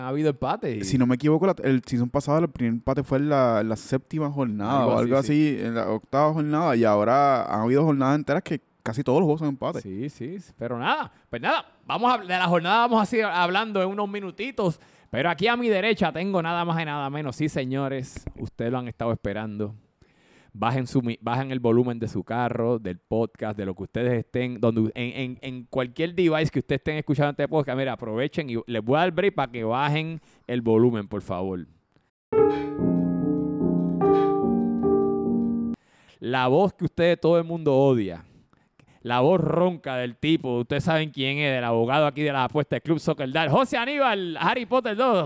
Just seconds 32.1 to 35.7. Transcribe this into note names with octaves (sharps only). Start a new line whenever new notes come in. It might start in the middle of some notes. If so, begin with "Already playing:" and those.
A4
D3 G#4
F3 G#3 C4
D3
F3 G#3 C4
D3 G4
F#3 A#3
D3 G4
F#3 A#3